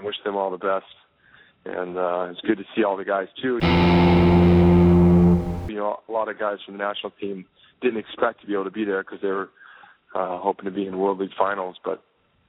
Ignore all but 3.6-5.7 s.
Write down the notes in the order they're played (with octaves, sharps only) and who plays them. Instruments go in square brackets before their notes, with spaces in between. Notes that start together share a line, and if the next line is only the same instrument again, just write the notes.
[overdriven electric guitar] F2 E3